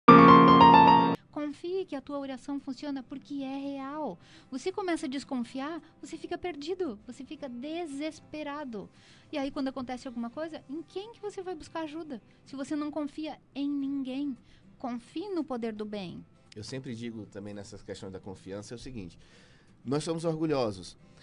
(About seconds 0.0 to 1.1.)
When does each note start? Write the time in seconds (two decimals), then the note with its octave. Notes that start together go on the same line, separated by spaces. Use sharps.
0.08 C#3 F3 A#3 D6
0.19 C#6
0.28 C6
0.48 C6
0.61 A#5
0.74 A5
0.87 A#5